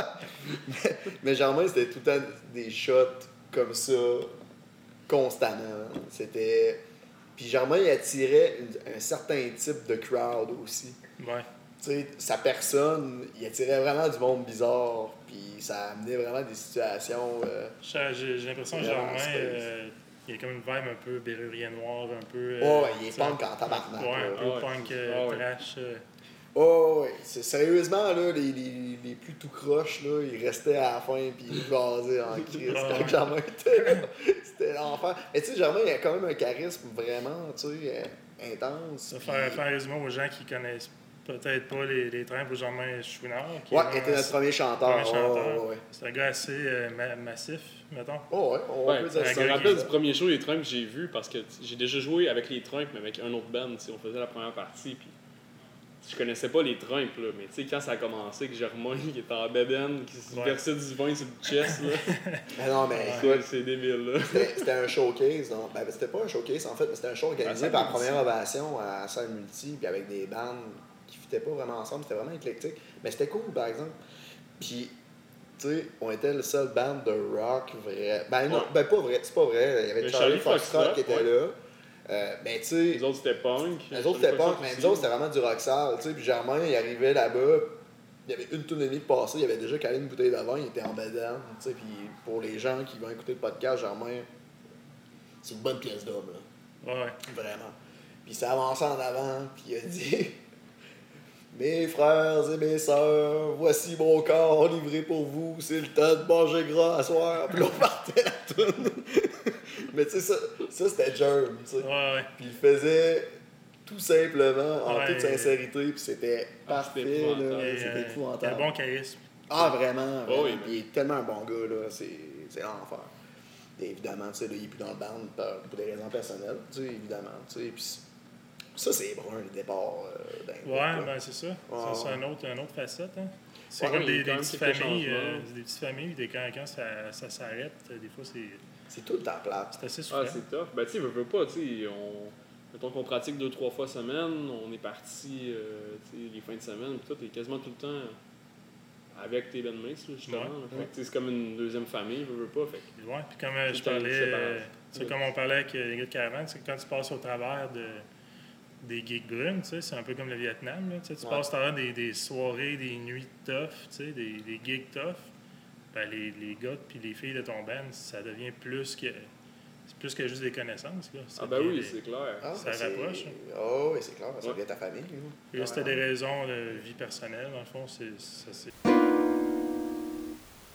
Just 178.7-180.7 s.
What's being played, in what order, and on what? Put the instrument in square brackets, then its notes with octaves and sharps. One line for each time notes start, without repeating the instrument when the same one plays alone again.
[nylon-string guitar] A#3 B3 D4 D#4 F4 B4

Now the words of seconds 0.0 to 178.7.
mais, mais Germain, c'était tout le temps des shots comme ça, constamment. C'était. Puis Germain, il attirait une- un certain type de crowd aussi ouais. tu sais, sa personne, il attirait vraiment du monde bizarre, puis ça amenait vraiment des situations. euh, J'ai l'impression que Germain, euh, il y a comme une vibe un peu bérurier noir, un peu... euh, Ouais, il est punk en tabarnak, Ouais, un peu Ouais. punk euh, ouais. trash. Oh, ouais, c'est sérieusement, là, les, les, les plus tout croches, là, ils restaient à la fin puis ils jasaient en crise Ah quand. Germain était là. C'était l'enfer. Mais tu sais, Germain, il a quand même un charisme vraiment, tu sais, euh, intense. Ça puis- faire, faire résumer aux gens qui connaissent peut-être pas les, les trains pour Germain Chouinard. qui Ouais, il était notre premier chanteur. premier ouais, chanteur. ouais, ouais. C'est un gars assez euh, ma- massif, mettons. Oh, ouais, on Ouais, peut je dire un ça. me gars rappelle du premier show des Trumps que j'ai vu parce que j'ai déjà joué avec les Trumps, mais avec un autre band. On faisait la première partie. Puis je connaissais pas les Trumps, là, mais tu sais, quand ça a commencé, que Germain qui était en bedaine, qui se Ouais. versait du vin sur le chest, là, Mais non, mais écoute, ouais, c'est débile. Là. C'était un showcase. Donc, ben, c'était pas un showcase en fait, mais c'était un show organisé par première ovation à salle multi, puis avec des bandes qui fitaient pas vraiment ensemble. C'était vraiment éclectique. Mais c'était cool par exemple. Puis, tu sais, on était le seul band de rock vrai. Ben non, Ouais. ben pas vrai, c'est pas vrai. Il y avait Mais Charlie Charlie Foxtrot Foxtrot, qui était ouais. là. Euh, ben tu sais. Les autres c'était punk. Les autres c'était punk, mais nous autres c'était vraiment du rock sale, tu sais. Puis Germain, il arrivait là-bas, il y avait une tonne et demie de passé, il avait déjà calé une bouteille de vin, il était en bedaine, tu sais. Puis pour les gens qui vont écouter le podcast, Germain, c'est une bonne pièce d'homme, là. Ouais. Vraiment. Puis il s'est avancé en avant, puis il a dit Mes frères et mes sœurs, voici mon corps livré pour vous, c'est le temps de manger gras à soir. Puis on partait la toune. Mais tu sais, ça, ça c'était Germ, tu sais. Ouais, ouais. Puis il le faisait tout simplement, en Ouais. toute sincérité, puis c'était Ah, parfait, c'était épouvantable. là. C'était a épouvantable. un bon charisme. Ah, vraiment, vraiment. oui, Puis il est tellement un bon gars, là. C'est, c'est l'enfer. Et évidemment, tu sais, là, il est plus dans le band pour des raisons personnelles, tu sais, évidemment. Tu sais, puis ça, c'est brun, le départ euh, d'un groupe, Ouais, là. ben c'est ça. Ça, c'est ouais. un autre, une autre facette. Hein. C'est Ouais, comme des, petites familles. euh, des petites familles, des, quand, quand ça, ça s'arrête, euh, des fois, c'est C'est tout le temps plate. c'est assez Ah, souffrant. c'est tough. Ben, tu sais, veux, veux pas, tu sais, on. Mettons qu'on pratique deux, trois fois semaine, on est parti, euh, tu sais, les fins de semaine, pis tout, t'es quasiment tout le temps avec tes bandmates, justement. Ouais. sais, c'est comme une deuxième famille, veux, veux pas. Fait Ouais, puis comme euh, je parlais, euh, tu sais, Ouais. comme on parlait avec les gars de Caravane, c'est que quand tu passes au travers de, des tu sais, c'est un peu comme le Vietnam, là, tu Ouais. passes travers des, des soirées, des nuits tough, des, des gigs tough, ben les, les gars puis les filles de ton band, ça devient plus que c'est plus que juste des connaissances, là. Ah, ben oui, des- c'est clair. Ah, Ça ben, rapproche, Oh, oui, c'est clair, ça Ouais. devient ta famille. Et là, c'était Ouais. des raisons de vie personnelle, dans le fond, c'est ça c'est...